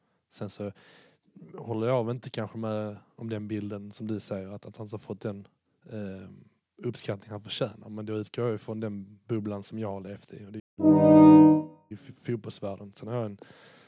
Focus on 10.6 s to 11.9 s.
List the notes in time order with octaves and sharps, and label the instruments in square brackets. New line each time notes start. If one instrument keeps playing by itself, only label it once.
[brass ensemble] G2 D#3 E3 B3 D4 D#4